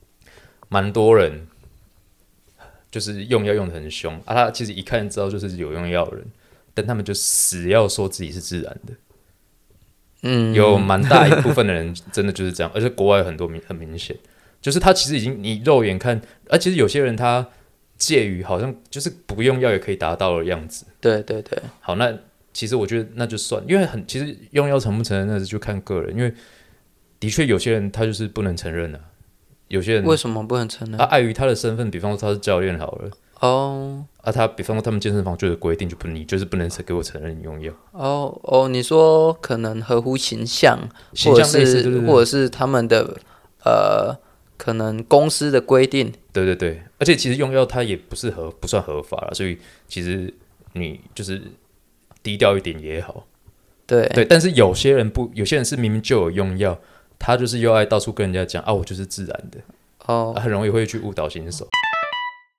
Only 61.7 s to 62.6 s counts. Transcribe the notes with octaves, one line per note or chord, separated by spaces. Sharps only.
B5
A5
E5
D5
B5